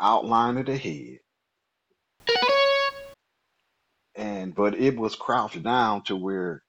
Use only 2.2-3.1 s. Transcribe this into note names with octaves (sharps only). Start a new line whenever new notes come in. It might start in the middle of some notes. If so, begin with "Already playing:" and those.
A#4
F#5
B4
C#5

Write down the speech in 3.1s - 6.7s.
And but it was crouched down to where